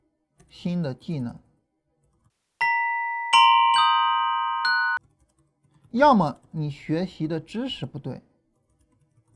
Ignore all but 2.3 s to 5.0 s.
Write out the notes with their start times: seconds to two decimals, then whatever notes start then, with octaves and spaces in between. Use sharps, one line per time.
2.61 A#5 B6
3.33 A#5 C6 D7 F7 F#7
3.74 D#6 G6 F#7
4.65 F#6